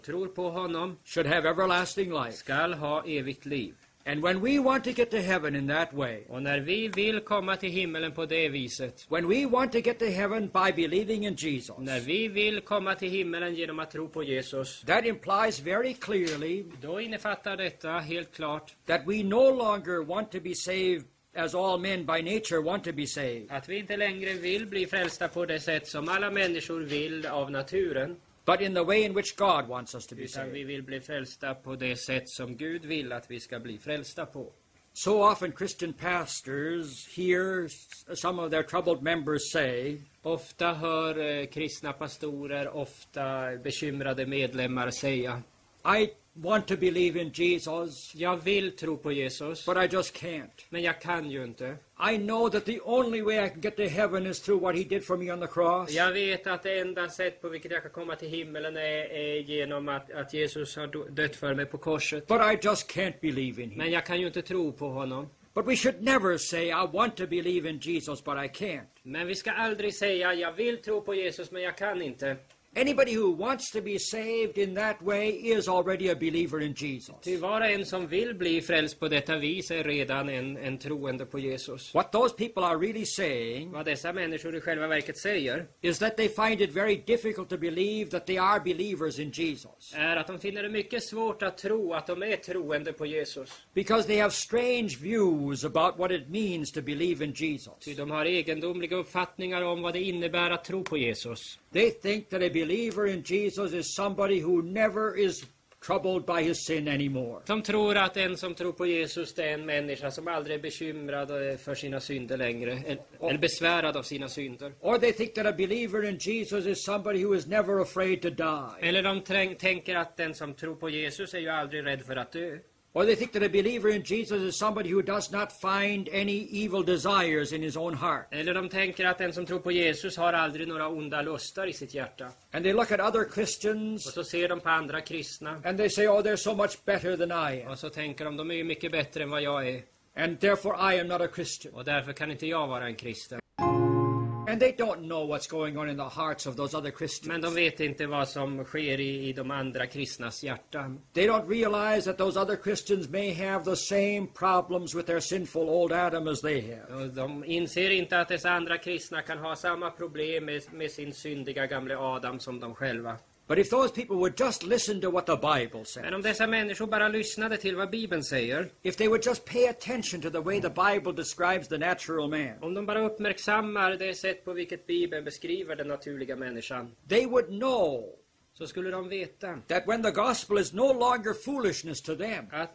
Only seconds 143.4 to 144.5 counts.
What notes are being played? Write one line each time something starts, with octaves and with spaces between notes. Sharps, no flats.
A#2 C#3 D4 F4 G#5 C6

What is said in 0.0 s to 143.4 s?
tror på honom should have everlasting life. skall ha evigt liv. And when we want to get to heaven in that way, Och när vi vill komma till himmelen på det viset, when we want to get to heaven by believing in Jesus, när vi vill komma till himmelen genom att tro på Jesus, that implies very clearly då innefattar detta helt klart that we no longer want to be saved as all men by nature want to be saved, att vi inte längre vill bli frälsta på det sätt som alla människor vill av naturen, but in the way in which God wants us to be utan vi saved. vill bli frälsta på det sätt som Gud vill att vi ska bli frälsta på. So often Christian pastors hear some of their troubled members say, Ofta hör eh, kristna pastorer, ofta bekymrade medlemmar säga I want to believe in Jesus, Jag vill tro på Jesus, but I just can't. men jag kan ju inte. I know that the only way I can get to heaven is through what he did for me on the cross. Jag vet att det enda sätt på vilket jag kan komma till himmelen är, är genom att, att Jesus har dött för mig på korset. But I just can't believe in him. Men jag kan ju inte tro på honom. But we should never say, I want to believe in Jesus, but I can't. Men vi ska aldrig säga jag vill tro på Jesus men jag kan inte. Anybody who wants to be saved in that way is already a believer in Jesus. Ty var och en som vill bli frälst på detta vis är redan en, en troende på Jesus. What those people are really saying Vad dessa människor i själva verket säger is that they find it very difficult to believe that they are believers in Jesus är att de finner det mycket svårt att tro att de är troende på Jesus. because they have strange views about what it means to believe in Jesus. Ty de har egendomliga uppfattningar om vad det innebär att tro på Jesus. They think that a believer in Jesus is somebody who never is troubled by his sin anymore. De tror att en som tror på Jesus det är en människa som aldrig är bekymrad för sina synder längre. Eller, eller besvärad av sina synder. Or they think that a believer in Jesus is somebody who is never afraid to die. Eller de tänker att den som tror på Jesus är ju aldrig rädd för att dö. Or they think that a believer in Jesus is somebody who does not find any evil desires in his own heart. Eller de tänker att den som tror på Jesus har aldrig några onda lustar i sitt hjärta. And they look at other Och Christians så ser de på andra kristna. and they say, oh, they're so much better than I am. Och så tänker de, de är ju mycket bättre än vad jag är. And therefore I am not a Christian. Och därför kan inte jag vara en kristen.